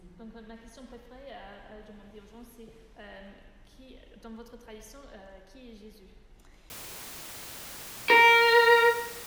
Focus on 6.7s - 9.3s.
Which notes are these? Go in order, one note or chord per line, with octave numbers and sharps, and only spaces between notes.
A#4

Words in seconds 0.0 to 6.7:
Donc ma question préférée à, à demander aux gens, c'est euh, qui, dans votre tradition, euh, qui est Jésus